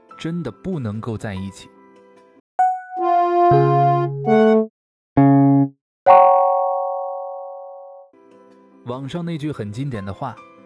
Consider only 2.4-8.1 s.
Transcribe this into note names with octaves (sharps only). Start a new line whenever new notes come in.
F#5
F4
C#3 G#4
A3 F#5
C#3
C#5 F#5 G5 A#5 C#6